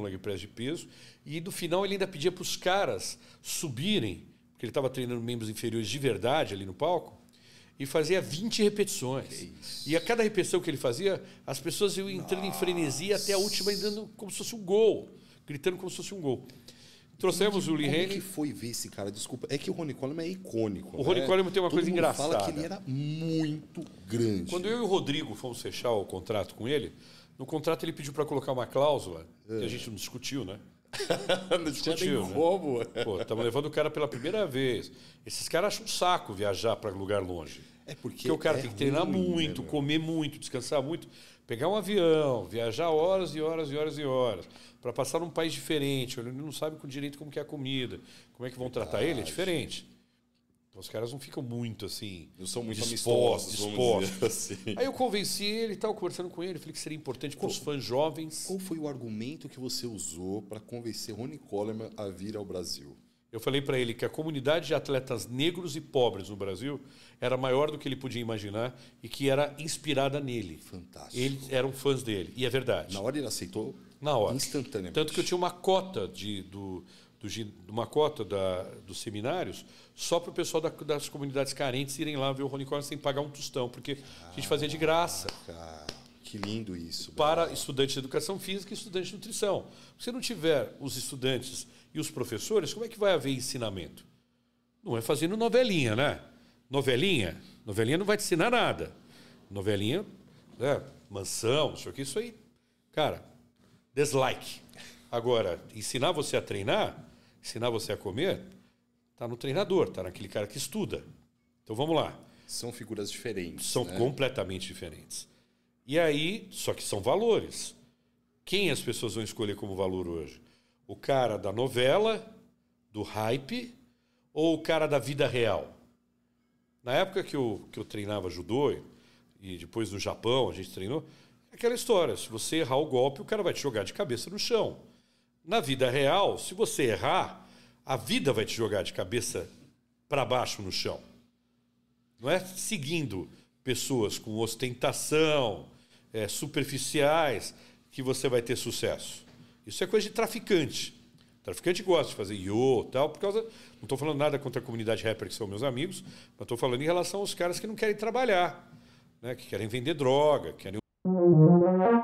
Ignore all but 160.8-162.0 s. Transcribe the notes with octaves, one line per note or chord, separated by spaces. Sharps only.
F#3
F3
D#3
F3
F3
F#3
A#3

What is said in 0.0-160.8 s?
leg press de peso, e no final ele ainda pedia para os caras subirem, porque ele estava treinando membros inferiores de verdade ali no palco, e fazia 20 repetições. E a cada repetição que ele fazia, as pessoas iam entrando Nossa. em frenesia até a última, dando como se fosse um gol, gritando como se fosse um gol. Trouxemos o Lee Como que foi ver esse cara? Desculpa. É que o Ronnie Coleman é icônico. O Ronnie né? Coleman tem uma Todo coisa engraçada. fala que ele era muito grande. Quando eu e o Rodrigo fomos fechar o contrato com ele, no contrato ele pediu para colocar uma cláusula, é. que a gente não discutiu, né? não discutiu, né? como. Pô, estamos levando o cara pela primeira vez. Esses caras acham um saco viajar para lugar longe. É porque, porque o cara é tem que treinar ruim, muito, né, comer muito, descansar muito, pegar um avião, viajar horas e horas e horas e horas, para passar num país diferente, ele não sabe com direito como que é a comida, como é que vão tratar ele, é diferente. Então os caras não ficam muito assim. Não são muito dispostos. dispostos. Assim. Aí eu convenci ele e tal, conversando com ele, falei que seria importante para os fãs jovens. Qual foi o argumento que você usou para convencer Ronnie Coleman a vir ao Brasil? Eu falei para ele que a comunidade de atletas negros e pobres no Brasil era maior do que ele podia imaginar e que era inspirada nele. Fantástico. Eles eram fãs dele. E é verdade. Na hora ele aceitou? Na hora. Instantaneamente. Tanto que eu tinha uma cota de, do, do, uma cota da, dos seminários só para o pessoal da, das comunidades carentes irem lá ver o Rony Collins sem pagar um tostão, porque a gente fazia de graça. Cara. Que lindo isso. Para estudantes de educação física e estudantes de nutrição. Se não tiver os estudantes e os professores, como é que vai haver ensinamento? Não é fazendo novelinha, né? Novelinha? Novelinha não vai te ensinar nada. Novelinha, né? mansão, não sei o que, isso aí. Cara, dislike. Agora, ensinar você a treinar, ensinar você a comer, está no treinador, está naquele cara que estuda. Então vamos lá. São figuras diferentes. São né? completamente diferentes. E aí, só que são valores. Quem as pessoas vão escolher como valor hoje? O cara da novela, do hype, ou o cara da vida real? Na época que eu, que eu treinava judô, e depois no Japão a gente treinou, aquela história: se você errar o golpe, o cara vai te jogar de cabeça no chão. Na vida real, se você errar, a vida vai te jogar de cabeça para baixo no chão. Não é seguindo pessoas com ostentação, é, superficiais que você vai ter sucesso. Isso é coisa de traficante. traficante gosta de fazer io tal, por causa. Não estou falando nada contra a comunidade rapper, que são meus amigos, mas estou falando em relação aos caras que não querem trabalhar, né? que querem vender droga, querem